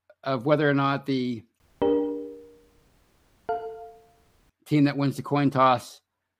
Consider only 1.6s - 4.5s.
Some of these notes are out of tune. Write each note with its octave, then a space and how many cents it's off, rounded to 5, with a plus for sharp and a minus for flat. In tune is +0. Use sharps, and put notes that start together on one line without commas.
D4 +0 G4 +30 A#4 +25
A4 +25 F5 +0